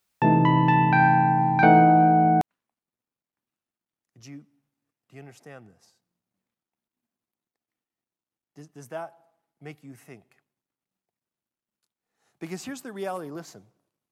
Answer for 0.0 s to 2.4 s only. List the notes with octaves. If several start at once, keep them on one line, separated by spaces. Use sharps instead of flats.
C3 E3 A3 D#4 A5
B5
A5
G5
G5
E3 A3 D#4 F#5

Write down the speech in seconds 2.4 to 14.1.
Did you do you understand this? Does, does that make you think? Because here's the reality listen.